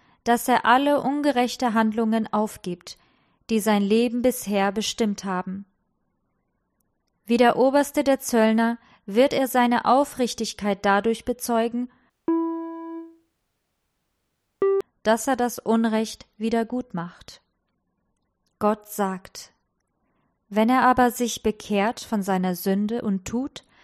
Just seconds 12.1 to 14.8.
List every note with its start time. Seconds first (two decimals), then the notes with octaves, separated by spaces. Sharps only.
12.28 E4
14.62 G4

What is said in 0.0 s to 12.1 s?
dass er alle ungerechte Handlungen aufgibt, die sein Leben bisher bestimmt haben. Wie der Oberste der Zöllner wird er seine Aufrichtigkeit dadurch bezeugen,